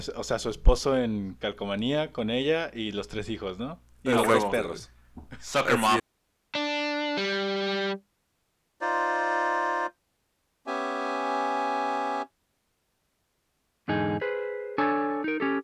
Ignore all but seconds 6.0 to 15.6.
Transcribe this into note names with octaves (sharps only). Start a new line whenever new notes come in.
D4
G3
D#4 F4 C5 D5
B3 C#4 G4 E5 G#5
E2 G#2 D3 D#4 G#4
G#4 B4 C5
D4 A4 C#5 G#5
D#4 A#4
C#4 G4 A4